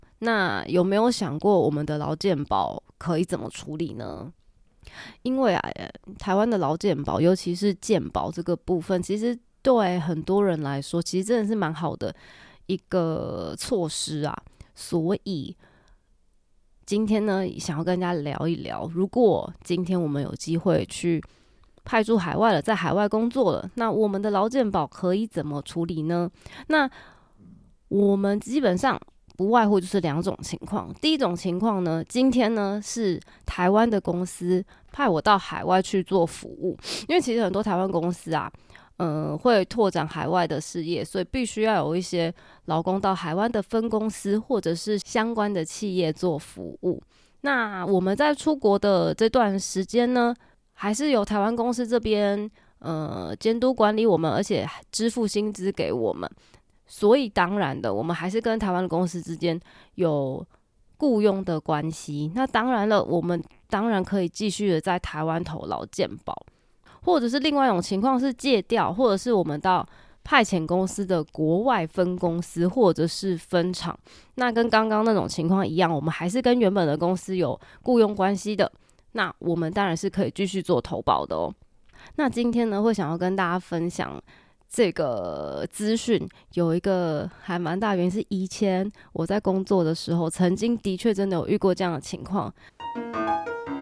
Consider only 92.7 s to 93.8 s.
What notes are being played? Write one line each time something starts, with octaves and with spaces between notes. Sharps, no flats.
A#5
A#3
A2
G#5
A#4
C#2